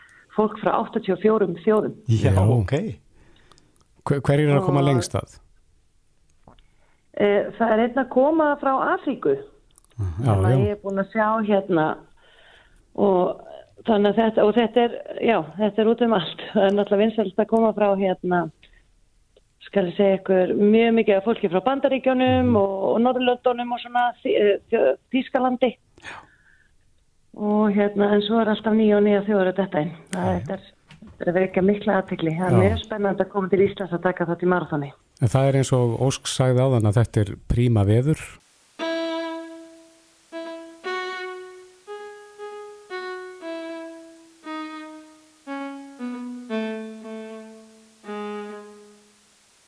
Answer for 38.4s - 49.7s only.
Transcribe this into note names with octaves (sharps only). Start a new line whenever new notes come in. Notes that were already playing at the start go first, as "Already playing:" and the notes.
E4
E4
F#4
G#4
G#4
F#4
E4
D#4
C#4
B3
A3
A3
G#3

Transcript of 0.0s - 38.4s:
fólk frá 84 þjóðum. Já, Já. ok Hver, hver er að koma lengst að? Eh, Það er einn að koma frá Afríku, Já, þannig að já. ég er búin að sjá hérna og þannig að þetta, og þetta er, já, þetta er út um allt. Það er náttúrulega vinsælt að koma frá hérna, skal ég segja ykkur, mjög mikið af fólki frá Bandaríkjónum og, og Norðurlöndunum og svona eh, Þýskalandi. Og hérna, en svo er alltaf nýja og nýja þjóður þetta einn. Það er, er, er vekja mikla aðtekli. Það er mjög spennandi að koma til Íslands að taka þátt í marathoni. En það er eins og Ósk sagði áðan að þetta er príma veður